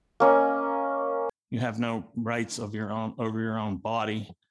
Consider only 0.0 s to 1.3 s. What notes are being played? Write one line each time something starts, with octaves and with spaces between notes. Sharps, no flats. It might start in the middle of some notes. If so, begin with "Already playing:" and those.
A#3 C#4 D#5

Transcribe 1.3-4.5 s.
you have no rights of your own over your own body